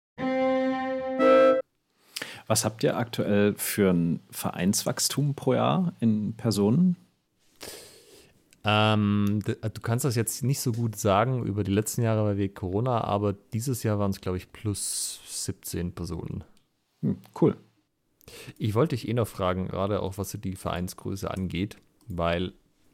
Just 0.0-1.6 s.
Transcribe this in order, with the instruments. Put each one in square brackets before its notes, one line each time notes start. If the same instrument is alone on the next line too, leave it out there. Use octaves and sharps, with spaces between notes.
[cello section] C4
[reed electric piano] C4 D#4 A#4 [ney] C5 [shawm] E5